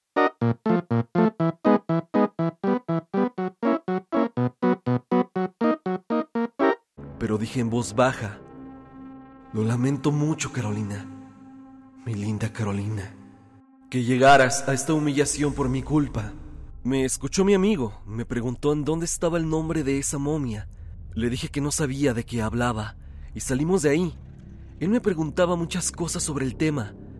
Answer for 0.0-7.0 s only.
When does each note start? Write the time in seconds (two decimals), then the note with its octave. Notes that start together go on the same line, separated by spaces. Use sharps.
0.16 D4 F#4 A#4 D#5
0.41 A#2
0.66 F3 A3
0.91 A#2
1.15 F3 A3
1.40 E3
1.65 G#3 B3 D#4
1.89 E3
2.14 G#3 B3 D#4
2.39 E3
2.64 G3 B3
2.89 E3
3.14 G3 B3
3.38 F#3
3.63 A#3 C#4 E4
3.88 F#3
4.13 A#3 C#4 E4
4.37 B2
4.62 F#3 B3
4.86 B2
5.11 F#3 B3
5.36 F#3
5.61 A#3 D#4
5.86 F#3
6.10 A#3 D#4
6.35 A#3
6.59 C#4 E4 G4 A#4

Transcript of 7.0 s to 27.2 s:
pero dije en voz baja. Lo lamento mucho, Carolina. Mi linda Carolina. Que llegaras a esta humillación por mi culpa. Me escuchó mi amigo, me preguntó en dónde estaba el nombre de esa momia. Le dije que no sabía de qué hablaba, y salimos de ahí. Él me preguntaba muchas cosas sobre el tema,